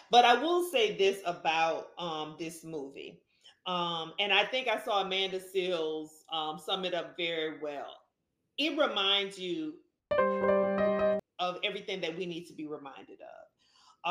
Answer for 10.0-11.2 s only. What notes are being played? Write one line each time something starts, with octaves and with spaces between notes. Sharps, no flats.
D5
G3 C5
G3 C5
D5
G3
D#5
G3
D#5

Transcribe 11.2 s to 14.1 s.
of everything that we need to be reminded of.